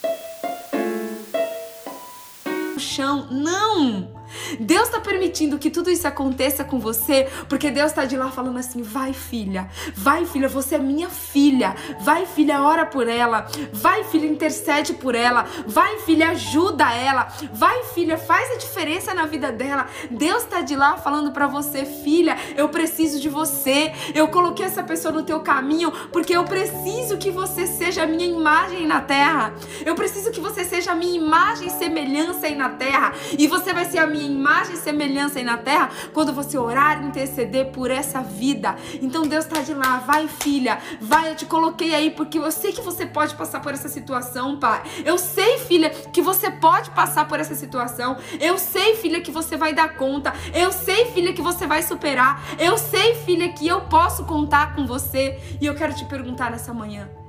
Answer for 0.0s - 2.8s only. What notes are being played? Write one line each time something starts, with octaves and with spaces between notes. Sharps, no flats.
E5
F5
G#3 A3 E4 F4
A#4 E5
B5
D#4 F#4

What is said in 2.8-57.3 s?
chão. Não! Deus está permitindo que tudo isso aconteça com você, porque Deus está de lá falando assim: vai, filha, vai, filha, você é minha filha, vai, filha, ora por ela, vai, filha, intercede por ela, vai, filha, ajuda ela, vai, filha, faz a diferença na vida dela. Deus está de lá falando para você, filha, eu preciso de você, eu coloquei essa pessoa no teu caminho, porque eu preciso que você seja a minha imagem na terra, eu preciso que você seja a minha imagem e semelhança aí na terra, e você vai ser a minha minha imagem e semelhança aí na terra quando você orar e interceder por essa vida. Então Deus está de lá, vai filha, vai, eu te coloquei aí porque eu sei que você pode passar por essa situação, pai. Eu sei, filha, que você pode passar por essa situação. Eu sei, filha, que você vai dar conta. Eu sei, filha, que você vai superar. Eu sei, filha, que eu posso contar com você. E eu quero te perguntar nessa manhã: